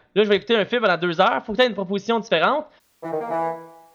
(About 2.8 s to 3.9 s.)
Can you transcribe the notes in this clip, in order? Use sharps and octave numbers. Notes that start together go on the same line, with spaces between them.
E3
D#3
A#3
E3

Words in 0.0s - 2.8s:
Là, je vais écouter un film pendant deux heures, faut que tu aies une proposition différente.